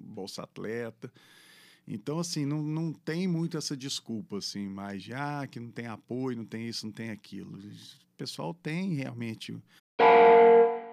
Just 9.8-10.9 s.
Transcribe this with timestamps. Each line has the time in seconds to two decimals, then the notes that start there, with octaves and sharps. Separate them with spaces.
10.00 A#4 F5 F#5 G#5 A5 B5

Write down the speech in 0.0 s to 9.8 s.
Bolsa Atleta, então, assim, não, não tem muito essa desculpa, assim, mais de, ah, que não tem apoio, não tem isso, não tem aquilo. O pessoal tem realmente...